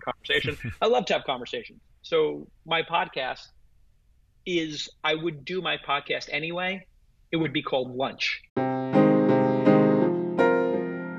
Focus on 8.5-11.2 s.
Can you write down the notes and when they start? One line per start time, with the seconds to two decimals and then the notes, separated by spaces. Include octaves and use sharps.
8.57 C3
8.93 D#3 G#3 C4 D#4
9.29 C3
9.65 D#3 G#3 C4 D#4
10.01 F3
10.38 C4 F4 A#4
10.73 F3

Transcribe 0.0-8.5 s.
conversation. I love to have conversations. So, my podcast is I would do my podcast anyway. It would be called lunch.